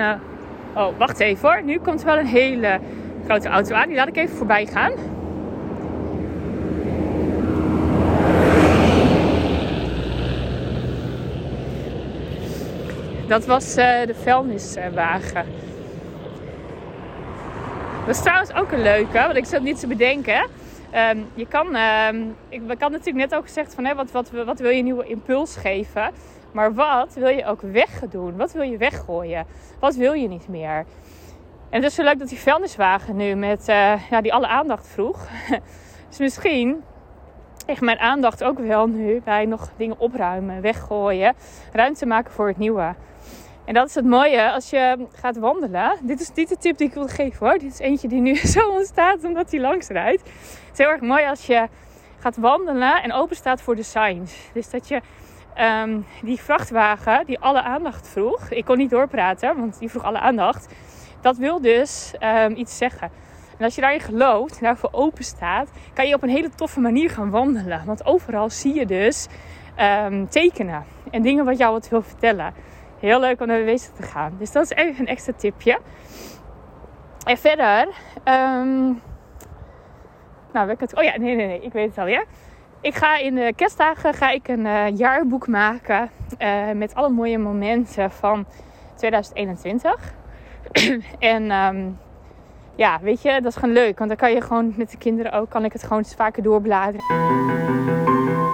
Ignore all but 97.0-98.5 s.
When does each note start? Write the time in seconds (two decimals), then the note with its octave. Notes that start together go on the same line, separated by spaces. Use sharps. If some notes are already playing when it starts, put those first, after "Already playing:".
Already playing: B5
97.10 E3
97.29 C3
97.49 E3
97.68 C3
97.88 E3
98.07 C3 C6
98.27 E3